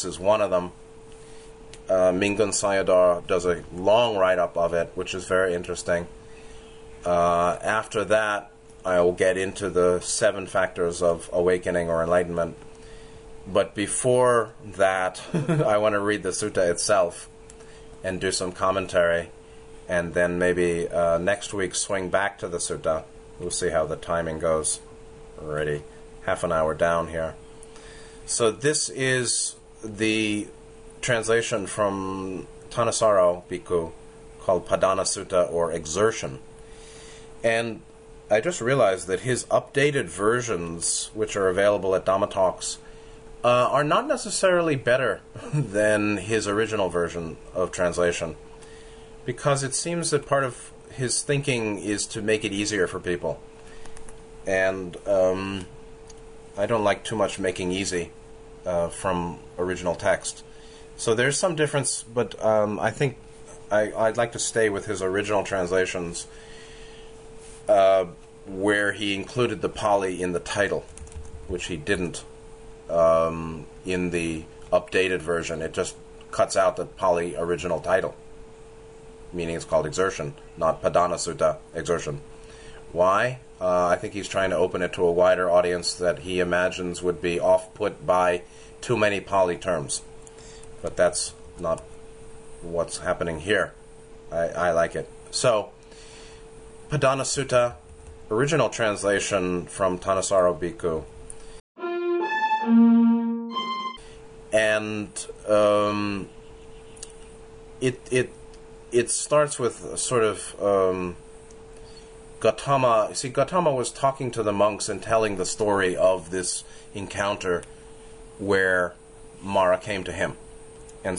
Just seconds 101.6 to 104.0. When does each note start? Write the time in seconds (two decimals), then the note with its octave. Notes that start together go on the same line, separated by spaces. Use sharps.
101.80 F4
102.23 A5
102.65 A#3
103.54 C6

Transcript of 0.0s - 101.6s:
is one of them. Uh, Mingun Sayadaw does a long write up of it, which is very interesting. Uh, after that, I will get into the seven factors of awakening or enlightenment. But before that, I want to read the sutta itself and do some commentary, and then maybe uh, next week swing back to the sutta. We'll see how the timing goes. Already half an hour down here. So this is the translation from Thanissaro Bhikkhu called Padana Sutta or Exertion. And I just realized that his updated versions, which are available at Dhamma Talks, uh, are not necessarily better than his original version of translation. Because it seems that part of his thinking is to make it easier for people. and um, I don't like too much making easy uh, from original text. So there's some difference, but um, I think I, I'd like to stay with his original translations, uh, where he included the Pali in the title, which he didn't um, in the updated version. It just cuts out the Pali original title, meaning it's called exertion, not Padhana Sutta exertion. Why? Uh, I think he's trying to open it to a wider audience that he imagines would be off put by too many Pali terms. But that's not what's happening here. I, I like it. So, Padhana Sutta, original translation from Thanissaro Bhikkhu,